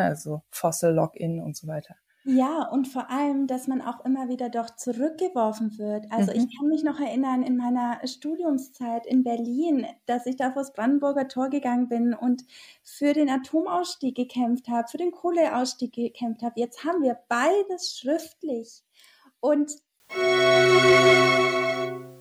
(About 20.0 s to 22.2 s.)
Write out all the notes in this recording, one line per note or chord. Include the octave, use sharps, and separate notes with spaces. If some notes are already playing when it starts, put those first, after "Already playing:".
C3 F#4 E5 C#6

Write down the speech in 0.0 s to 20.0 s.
also Fossil Login und so weiter. Ja, und vor allem, dass man auch immer wieder doch zurückgeworfen wird. Also mhm. ich kann mich noch erinnern, in meiner Studiumszeit in Berlin, dass ich da vor das Brandenburger Tor gegangen bin und für den Atomausstieg gekämpft habe, für den Kohleausstieg gekämpft habe. Jetzt haben wir beides schriftlich. Und